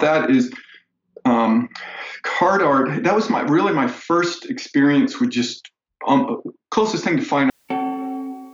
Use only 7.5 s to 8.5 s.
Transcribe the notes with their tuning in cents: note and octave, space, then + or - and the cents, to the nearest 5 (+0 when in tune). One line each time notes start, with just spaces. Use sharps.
C4 +40 F#4 +30 A4 +0